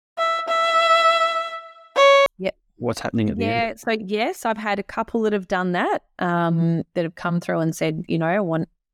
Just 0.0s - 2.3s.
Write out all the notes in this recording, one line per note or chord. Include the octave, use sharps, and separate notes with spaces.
E5
E5
C#5